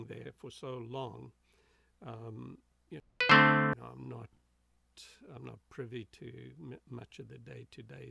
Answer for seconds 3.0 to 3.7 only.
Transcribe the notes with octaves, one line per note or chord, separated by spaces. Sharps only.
B4
D3 A3 C4 C5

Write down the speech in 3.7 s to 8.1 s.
know, I'm not I'm not privy to m- much of the day-to-day